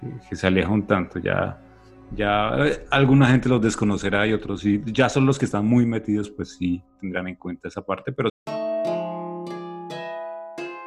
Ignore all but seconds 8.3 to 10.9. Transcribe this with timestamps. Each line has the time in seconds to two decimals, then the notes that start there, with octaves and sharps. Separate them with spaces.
8.47 A3 D#4 C#6
8.85 F3 G#3
9.47 G#4 D5
9.90 B4 D#5 E5 G#5
10.58 F4 G#4 C5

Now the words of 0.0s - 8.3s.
que se aleja un tanto. Ya, ya eh, alguna gente los desconocerá y otros sí. Ya son los que están muy metidos, pues sí tendrán en cuenta esa parte, pero